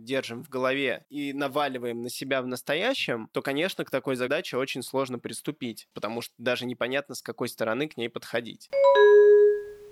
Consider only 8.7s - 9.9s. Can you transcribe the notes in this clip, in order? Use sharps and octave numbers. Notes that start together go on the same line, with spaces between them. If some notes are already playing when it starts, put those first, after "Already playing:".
C#5
B5
G#4